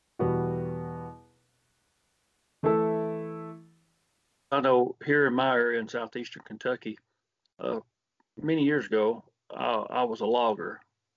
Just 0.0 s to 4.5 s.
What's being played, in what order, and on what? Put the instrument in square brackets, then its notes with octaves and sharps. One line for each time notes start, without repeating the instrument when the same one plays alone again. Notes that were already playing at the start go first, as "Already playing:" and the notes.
[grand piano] E2 B2 G3 B3 F#4
E3 A3 E4 A4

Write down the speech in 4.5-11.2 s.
I know here in my area in southeastern Kentucky, uh, many years ago, I, I was a logger,